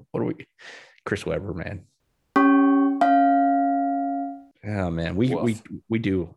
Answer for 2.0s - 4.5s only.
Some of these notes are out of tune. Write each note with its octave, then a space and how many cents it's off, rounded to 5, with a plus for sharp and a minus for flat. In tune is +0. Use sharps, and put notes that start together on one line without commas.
C#4 +0 G4 +0 C#6 +0
C#4 +0 F5 +0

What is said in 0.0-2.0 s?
are we, Chris Webber, man?